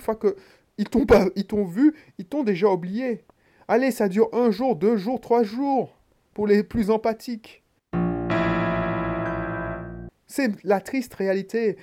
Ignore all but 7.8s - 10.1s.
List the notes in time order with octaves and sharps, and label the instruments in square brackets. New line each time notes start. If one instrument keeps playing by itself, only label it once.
[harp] A#1
[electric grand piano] A1 E4
[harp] G6